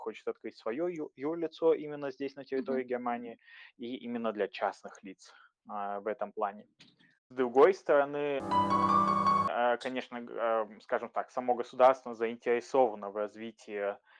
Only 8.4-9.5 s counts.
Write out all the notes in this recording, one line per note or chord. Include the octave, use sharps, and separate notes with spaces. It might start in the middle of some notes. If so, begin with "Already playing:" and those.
Already playing: A1 G2
B5
C#6
C#6
D6
C#6
C#6